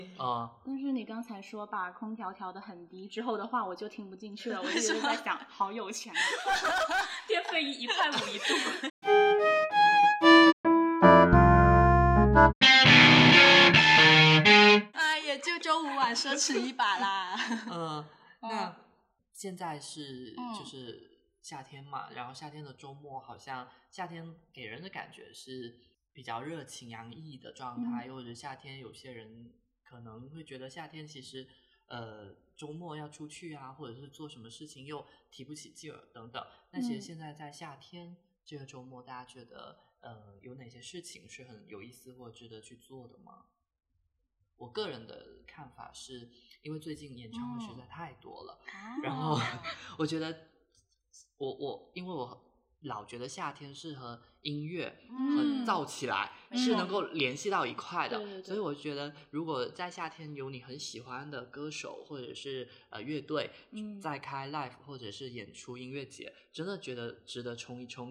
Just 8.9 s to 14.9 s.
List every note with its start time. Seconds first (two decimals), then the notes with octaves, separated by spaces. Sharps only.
9.05 G#4 G5
9.40 D#5
9.72 G#5
10.22 E4 D5
10.65 E4
11.02 F2 E4 D5
11.33 C2 F4
12.16 G#3
12.35 D4 E4
12.62 C4
12.85 D#2 B2
13.32 F3 C#4
13.74 D#2 A5
13.98 D#3
14.46 G#3